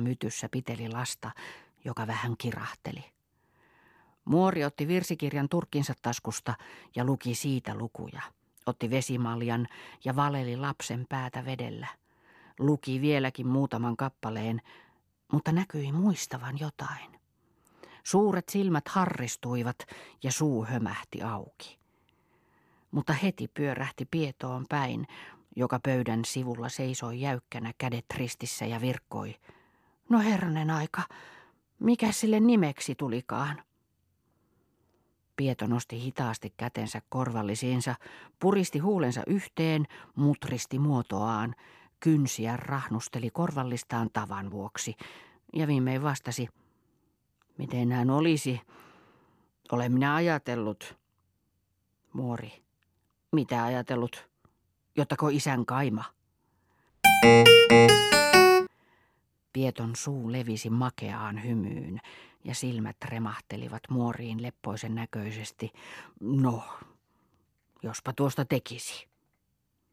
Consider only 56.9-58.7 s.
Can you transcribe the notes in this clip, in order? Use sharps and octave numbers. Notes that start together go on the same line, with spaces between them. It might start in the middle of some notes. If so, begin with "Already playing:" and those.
G5
A#2
A#4
A#2
G#4
D4
F#4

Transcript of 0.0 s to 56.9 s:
mytyssä piteli lasta, joka vähän kirahteli. Muori otti virsikirjan turkkinsa taskusta ja luki siitä lukuja. Otti vesimaljan ja valeli lapsen päätä vedellä. Luki vieläkin muutaman kappaleen, mutta näkyi muistavan jotain. Suuret silmät harristuivat ja suu hömähti auki mutta heti pyörähti Pietoon päin, joka pöydän sivulla seisoi jäykkänä kädet ristissä ja virkkoi. No herranen aika, mikä sille nimeksi tulikaan? Pieto nosti hitaasti kätensä korvallisiinsa, puristi huulensa yhteen, mutristi muotoaan, kynsiä rahnusteli korvallistaan tavan vuoksi ja viimein vastasi, miten hän olisi, olen minä ajatellut. Muori. Mitä ajatellut? Jottako isän kaima?